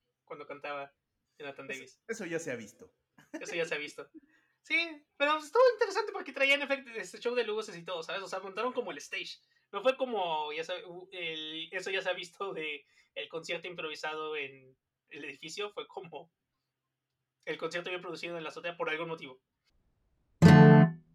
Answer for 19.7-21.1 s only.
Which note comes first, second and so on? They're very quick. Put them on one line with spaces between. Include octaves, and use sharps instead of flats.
F3 A3 D3